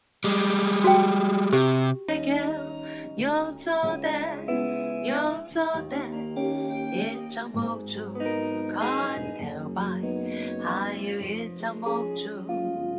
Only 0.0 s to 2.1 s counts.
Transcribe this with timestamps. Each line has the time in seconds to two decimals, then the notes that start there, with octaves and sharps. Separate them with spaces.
0.24 G3 G#3
0.84 F#4 G5
1.53 C3 G4